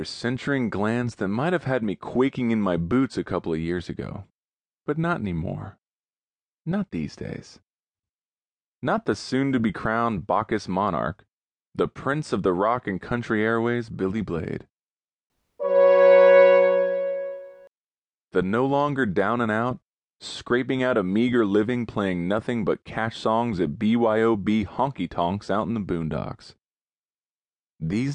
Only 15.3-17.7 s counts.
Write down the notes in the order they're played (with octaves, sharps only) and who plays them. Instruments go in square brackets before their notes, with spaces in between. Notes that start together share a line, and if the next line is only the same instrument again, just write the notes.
[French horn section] F#3 B4 C#5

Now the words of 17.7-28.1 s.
The no longer down and out, scraping out a meager living playing nothing but cash songs at BYOB honky tonks out in the boondocks. These